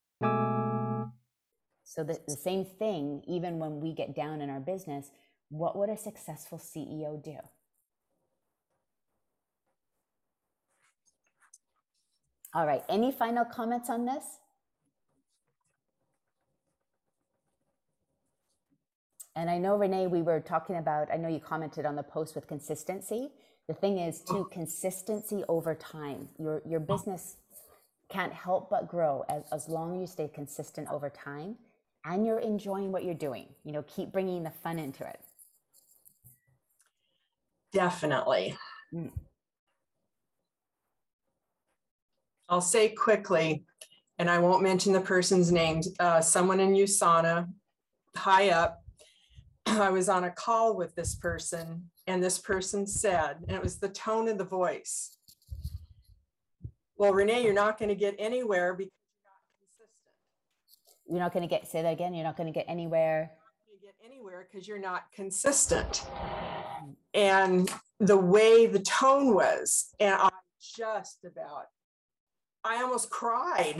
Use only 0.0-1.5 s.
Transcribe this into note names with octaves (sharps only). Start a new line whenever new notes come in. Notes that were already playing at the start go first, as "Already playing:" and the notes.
B2 G#3 A3 G#5 D6 E6